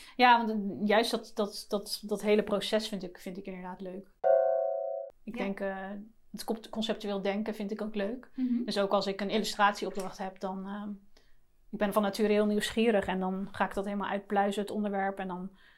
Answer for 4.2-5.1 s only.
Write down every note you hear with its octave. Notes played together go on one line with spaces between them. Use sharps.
C5 C#5 E5 F#5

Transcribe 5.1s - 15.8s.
Ik Ja. denk, eh, het concept- conceptueel denken vind ik ook leuk. Dus ook als ik een illustratieopdracht heb, dan. ik ben van nature heel nieuwsgierig en dan ga ik dat helemaal uitpluizen, het onderwerp. En dan